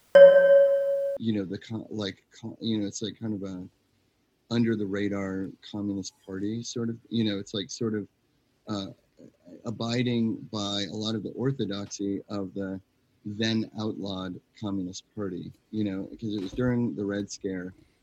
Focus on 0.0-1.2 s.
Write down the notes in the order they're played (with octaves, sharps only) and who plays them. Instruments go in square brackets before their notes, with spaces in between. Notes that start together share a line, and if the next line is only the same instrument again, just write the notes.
[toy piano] C#5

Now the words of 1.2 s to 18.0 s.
you know the like you know it's like kind of a under the radar communist party sort of you know it's like sort of uh, abiding by a lot of the orthodoxy of the then outlawed communist party you know because it was during the red scare